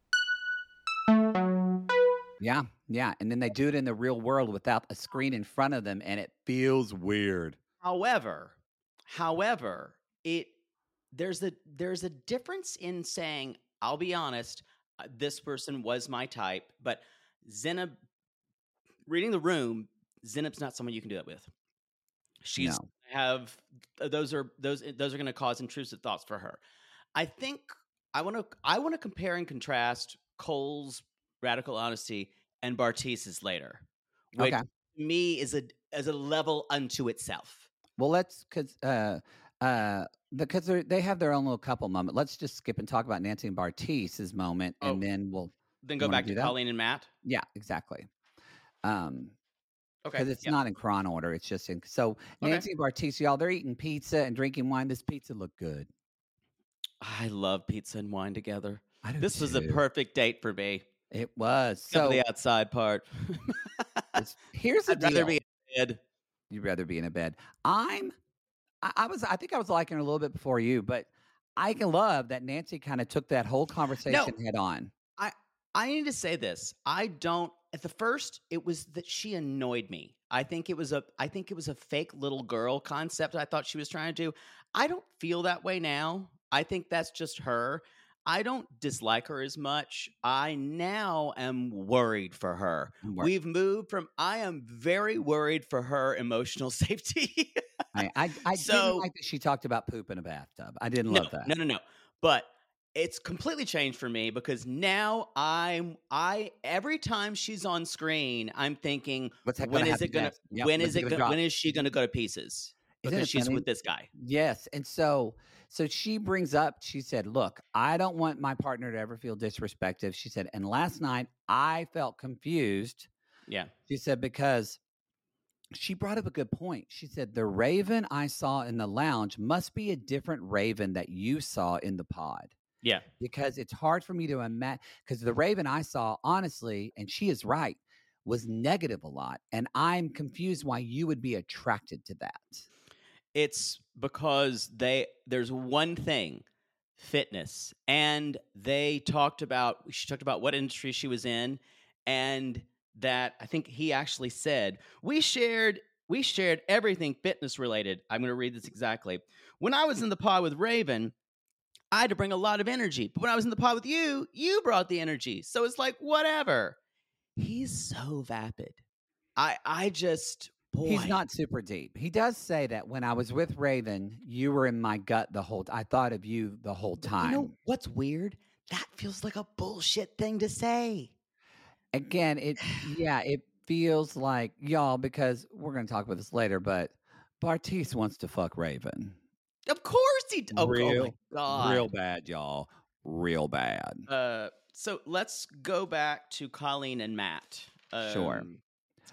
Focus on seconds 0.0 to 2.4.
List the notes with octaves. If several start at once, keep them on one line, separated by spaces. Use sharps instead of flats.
F#6
E6
A3
F#3
B4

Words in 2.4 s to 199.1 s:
yeah yeah and then they do it in the real world without a screen in front of them and it feels weird However, however, it there's a there's a difference in saying I'll be honest, this person was my type, but Zanab reading the room, Zanab's not someone you can do that with. She's No. have those are those those are going to cause intrusive thoughts for her. I think I want to I want to compare and contrast Cole's radical honesty and Bartise's later, which Okay. to me is a as a level unto itself. Well, let's because uh uh because they're- they have their own little couple moment. Let's just skip and talk about Nancy and Bartise's moment, Oh. and then we'll Then go back to that? Colleen and Matt. yeah, exactly. Um, Okay, because it's yeah. not in chron order. It's just in so Nancy and Bartise, y'all, they're eating pizza and drinking wine. This pizza looked good. I love pizza and wine together. This was a perfect date for me. It was so. the outside part. here's the I'd rather deal. be in bed. You'd rather be in a bed. I'm. I, I was. I think I was liking her a little bit before you, but I can love that Nancy kind of took that whole conversation head on. I, I need to say this. I don't at the first it was that she annoyed me. I think it was a I think it was a fake little girl concept I thought she was trying to do. I don't feel that way now. I think that's just her. I don't dislike her as much. I now am worried for her. Wor- We've moved from I am very worried for her emotional safety. I, I, I So- didn't like that she talked about poop in a bathtub. I didn't no, love that. No, no, no. But it's completely changed for me because now I'm I every time she's on screen, I'm thinking when is it gonna? Yep, when's it it gonna go, when is she gonna go to pieces? Because she's funny? with this guy. Yes. And so so she brings up, she said, Look, I don't want my partner to ever feel disrespected. She said, and last night I felt confused. Yeah. She said, because she brought up a good point. She said, the raven I saw in the lounge must be a different raven that you saw in the pod. Yeah. Because it's hard for me to imagine because the raven I saw, honestly, and she is right, was negative a lot. And I'm confused why you would be attracted to that. It's because they there's one thing, fitness. And they talked about she talked about what industry she was in and that I think he actually said, "We shared we shared everything fitness related." I'm going to read this exactly. When I was in the pod with Raven, I had to bring a lot of energy. But when I was in the pod with you, you brought the energy. So it's like whatever. He's so vapid. I I just boy. He's not super deep. He does say that when I was with Raven, you were in my gut the whole I thought of you the whole time. You know what's weird? That feels like a bullshit thing to say. Again, it yeah, it feels like y'all because we're going to talk about this later, but Bartise wants to fuck Raven. Of course he. d- Oh, oh Real- my god. Real bad, y'all. Real bad. Uh, so let's go back to Colleen and Matt. Sure. Um, The